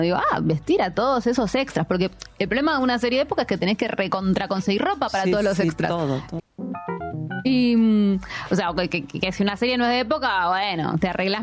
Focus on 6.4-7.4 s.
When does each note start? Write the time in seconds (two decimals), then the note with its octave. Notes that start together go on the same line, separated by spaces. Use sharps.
6.59 F#3 G#3 B3 C4
6.74 F5 A5 D#6
6.88 F3 G4 A#4 B5
6.99 E2 E4 G#4 F5
7.11 B2 D#3
7.29 C3 F#3 G5 F#6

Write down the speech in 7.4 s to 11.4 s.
Y, mm, o sea, que, que- que si una serie no es de época, bueno, te arreglas